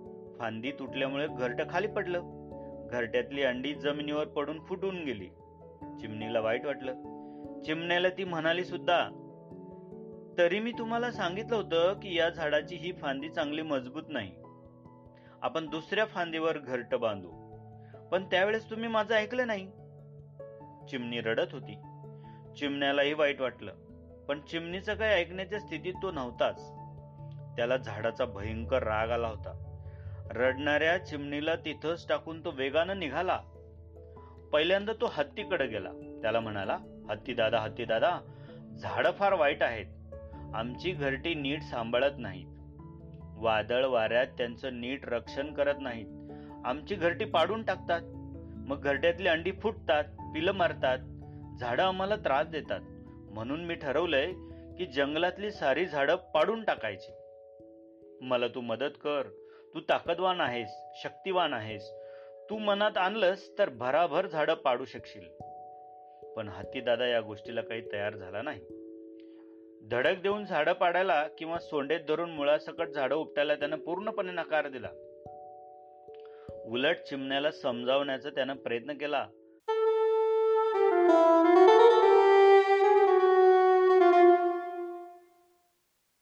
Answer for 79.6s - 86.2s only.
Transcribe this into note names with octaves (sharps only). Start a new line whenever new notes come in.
A4
A4
G4
F4
E4
F4
F#4
A4
A#4
A4
G4
G#4
G4
F#4
F#4
F#4
F4
F4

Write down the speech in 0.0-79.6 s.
फांदी तुटल्यामुळे घरट खाली पडलं. घरट्यातली अंडी जमिनीवर पडून फुटून गेली. चिमणीला वाईट वाटलं. चिमण्याला ती म्हणाली सुद्धा तरी मी तुम्हाला सांगितलं होतं की या झाडाची ही फांदी चांगली मजबूत नाही. आपण दुसऱ्या फांदीवर घरट बांधू. पण त्यावेळेस तुम्ही माझं ऐकलं नाही. चिमणी रडत होती. चिमण्यालाही वाईट वाटलं. पण चिमणीचं काही ऐकण्याच्या स्थितीत तो नव्हताच. त्याला झाडाचा भयंकर राग आला होता. रडणाऱ्या चिमणीला तिथंच टाकून तो वेगानं निघाला. पहिल्यांदा तो हत्तीकडे गेला. त्याला म्हणाला हत्ती दादा हत्ती दादा झाडं फार वाईट आहेत. आमची घरटी नीट सांभाळत नाहीत. वादळ वाऱ्यात त्यांचं नीट रक्षण करत नाहीत. आमची घरटी पाडून टाकतात. मग घरट्यातली अंडी फुटतात पिलं मारतात. झाडं आम्हाला त्रास देतात. म्हणून मी ठरवलंय की जंगलातली सारी झाडं पाडून टाकायची. मला तू मदत कर. तू ताकदवान आहेस शक्तिवान आहेस. तू मनात आणलंस तर भराभर झाडं पाडू शकशील. पण दादा या गोष्टीला काही तयार झाला नाही. धडक देऊन झाडं पाडायला किंवा सोंडेत धरून मुळासकट झाडं उपटायला त्यानं पूर्णपणे नकार दिला. उलट चिमण्याला समजावण्याचा त्यानं प्रयत्न केला